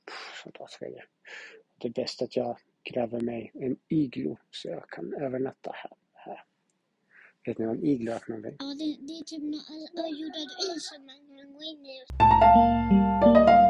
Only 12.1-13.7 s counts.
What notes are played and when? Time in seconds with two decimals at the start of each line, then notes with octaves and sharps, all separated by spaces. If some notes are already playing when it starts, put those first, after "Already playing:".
Already playing: C2
12.20 A2 A5
12.31 A#5
12.41 F5 A5
12.55 A#3
12.91 G3
13.22 A#3 D5
13.35 D#5
13.47 F5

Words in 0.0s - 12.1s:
sa Darth Vader. Det är bäst att jag gräver mig en iglo så jag kan övernatta här. Vet ni vad en iglo är för någonting? Ja, det, det är typ något öjordad is som man kan gå in i och